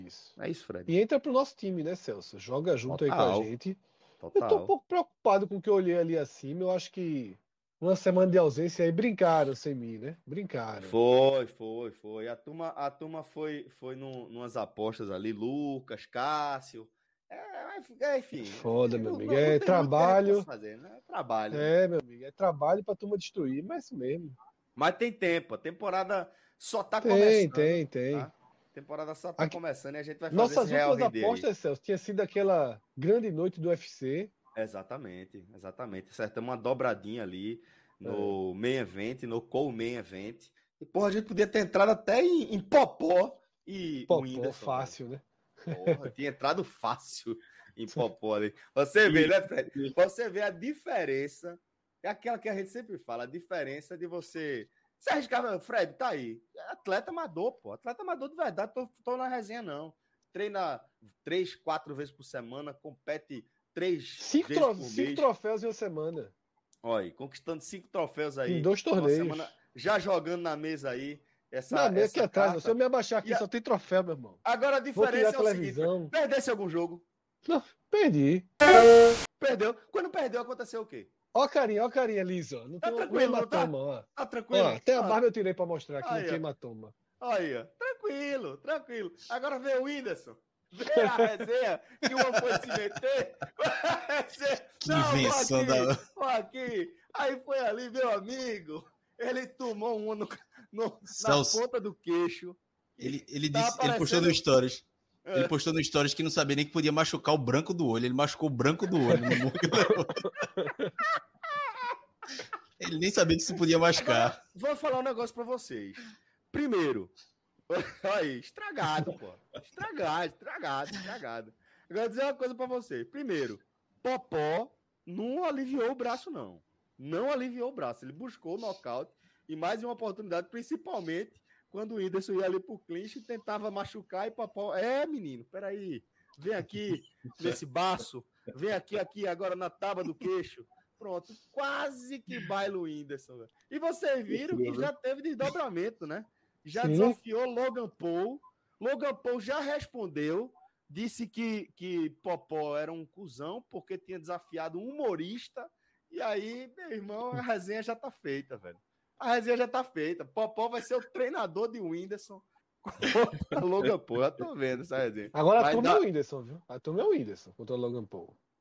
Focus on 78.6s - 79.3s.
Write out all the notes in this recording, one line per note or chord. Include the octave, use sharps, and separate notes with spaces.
D4
F#4
A#3